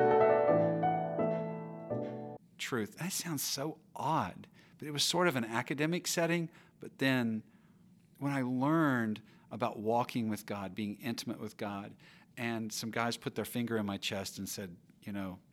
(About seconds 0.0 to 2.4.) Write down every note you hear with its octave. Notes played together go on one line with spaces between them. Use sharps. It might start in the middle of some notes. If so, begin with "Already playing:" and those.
Already playing: B2 A3 D4 F#4 A4
A4
E5
D5
A2 E3 D4 D5
F#5
E3 A3 E4 E5
B2 A3 D4 D5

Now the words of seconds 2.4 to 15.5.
truth. That sounds so odd, but it was sort of an academic setting. But then when I learned about walking with God, being intimate with God, and some guys put their finger in my chest and said, you know,